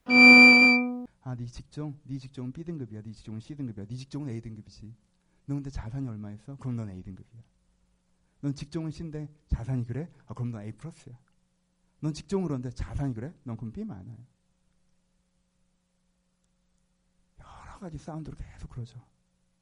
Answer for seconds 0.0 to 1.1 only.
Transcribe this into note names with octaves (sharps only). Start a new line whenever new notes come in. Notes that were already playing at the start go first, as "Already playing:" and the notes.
B3 D7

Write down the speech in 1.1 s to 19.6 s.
아, 네 직종, 네 직종은 B등급이야. 네 직종은 C등급이야. 네 직종은 A등급이지. 너 근데 자산이 얼마 있어? 그럼 넌 A등급이야. 넌 직종은 C인데 자산이 그래? 아, 그럼 넌 A 플러스야. 넌 직종으로 인데 자산이 그래? 넌 그럼 B 많아요. 여러 가지 사운드로 계속 그러죠.